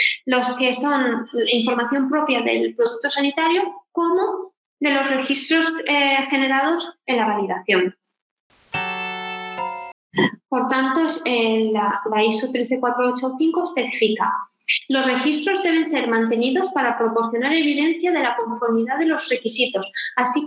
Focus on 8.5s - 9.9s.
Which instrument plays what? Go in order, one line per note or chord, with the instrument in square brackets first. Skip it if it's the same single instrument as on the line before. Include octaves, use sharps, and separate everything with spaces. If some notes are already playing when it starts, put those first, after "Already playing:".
[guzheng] F#3 G4 [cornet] A4 [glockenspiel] E7
[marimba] C5 A#5 B5 [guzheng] F5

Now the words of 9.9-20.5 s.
Por tanto, la, la ISO 13485 especifica los registros deben ser mantenidos para proporcionar evidencia de la conformidad de los requisitos, así